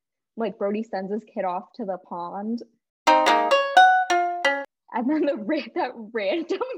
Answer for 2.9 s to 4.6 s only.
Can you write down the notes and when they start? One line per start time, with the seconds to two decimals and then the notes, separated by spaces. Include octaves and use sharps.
3.07 C4 D#4
3.26 G#3 A#3 D#4
3.51 C#5
3.77 F#5
4.10 F4
4.45 C#4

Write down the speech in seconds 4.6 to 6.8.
and then the ra- that random